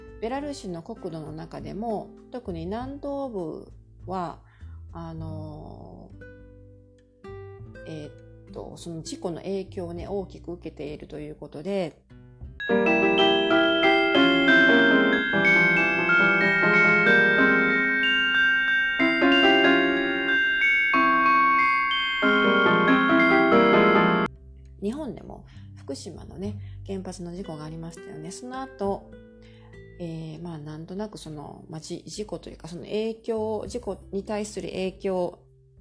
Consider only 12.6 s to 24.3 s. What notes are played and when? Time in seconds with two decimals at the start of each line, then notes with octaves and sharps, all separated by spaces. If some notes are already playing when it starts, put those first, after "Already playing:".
Already playing: G#6
12.69 G3 A#3
12.86 E4 G4 E7
13.02 E4 G4
13.18 E4 G4 G7
13.50 E4 G4 F6
13.82 E4 G4 C7
14.15 C#4 F4 G7
14.47 C4 E4 G6
14.68 A#3 C#4
14.79 G6
14.90 G#3 C4
15.13 G#6
15.33 E3 G3
15.45 C#7
15.55 F3
15.77 E3 E7
15.98 F3
16.09 F6
16.19 E3 G3
16.41 E3 G3 A#6
16.62 F3 G#3
16.74 C#7
16.84 F3 G#3
17.06 G3 A#3 G6
17.38 G#3 C4 G6
17.70 A#6
18.03 F7
18.35 G6
18.68 G6
18.99 C4 E4 C7
19.21 C#4 F4
19.32 F7
19.43 E4 G4
19.64 C#4 F4 G#6
19.97 G#6
20.28 G6
20.61 C#7
20.94 C4 E4 C#6
21.26 C#6
21.59 C7
21.91 G7
22.22 G#3 C4 F6
22.44 G3 A#3
22.55 F6
22.65 F3 G#3
22.87 G#3 C4 G#6
23.09 C4 E4
23.19 C7
23.30 E4 G4
23.52 G3 A#3 E6
23.73 F3 G#3
23.84 E6
23.95 F3 G#3